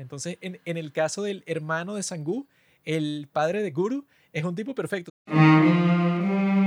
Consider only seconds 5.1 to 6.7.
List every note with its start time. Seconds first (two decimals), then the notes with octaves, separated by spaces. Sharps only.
5.33 D#3
5.63 F3
6.24 G3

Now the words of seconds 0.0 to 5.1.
Entonces, en, en el caso del hermano de Sangu, el padre de Guru es un tipo perfecto.